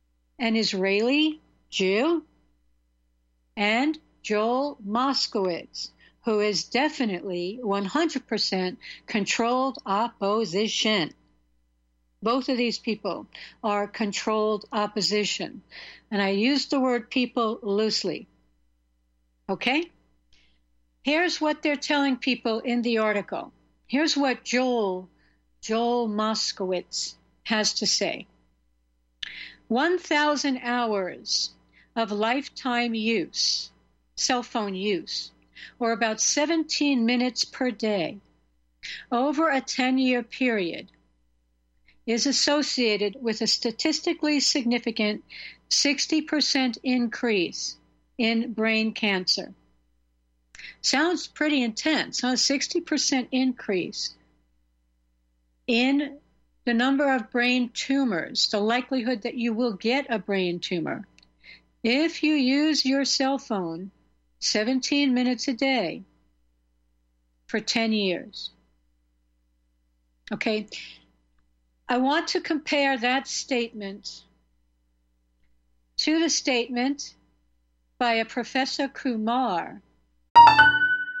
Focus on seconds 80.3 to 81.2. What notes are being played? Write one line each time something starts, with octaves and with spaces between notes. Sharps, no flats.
A#5
A5
F#6